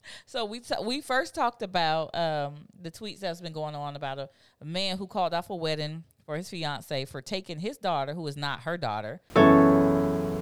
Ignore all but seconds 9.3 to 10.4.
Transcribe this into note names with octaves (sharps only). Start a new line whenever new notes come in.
F#2 C#3 E3 B3 E4 A4 C#5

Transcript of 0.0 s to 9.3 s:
so we t- we first talked about um, the tweets that's been going on about a, a, man who called off a wedding for his fiance for taking his daughter, who is not her daughter.